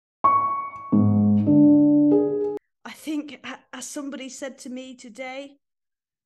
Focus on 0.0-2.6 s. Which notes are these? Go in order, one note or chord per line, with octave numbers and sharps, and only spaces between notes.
C#6
G#2
D3
G#4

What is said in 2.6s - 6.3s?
I think, as somebody said to me today,